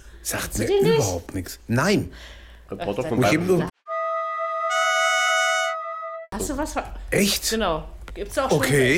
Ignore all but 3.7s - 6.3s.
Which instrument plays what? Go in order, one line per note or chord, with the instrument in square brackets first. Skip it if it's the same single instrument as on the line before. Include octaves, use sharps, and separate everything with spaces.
[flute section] E5 [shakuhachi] D#6
[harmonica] F#5